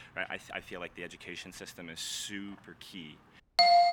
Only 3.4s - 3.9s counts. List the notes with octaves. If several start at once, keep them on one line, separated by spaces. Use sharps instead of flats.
F5